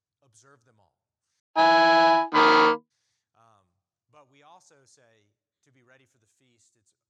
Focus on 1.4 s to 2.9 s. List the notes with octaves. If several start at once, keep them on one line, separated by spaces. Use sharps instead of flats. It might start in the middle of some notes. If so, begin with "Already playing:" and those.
E4 G#5
D#3 A#3 B5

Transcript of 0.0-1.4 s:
Observe them all.